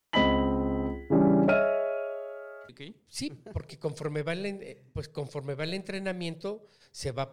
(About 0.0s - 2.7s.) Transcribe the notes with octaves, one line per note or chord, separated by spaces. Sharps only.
C#2 C4 D#5 B5 B6 F#7
C#3 E3 G3 C#4 D4
G#4 C#5 D#5 E5 F6 D#7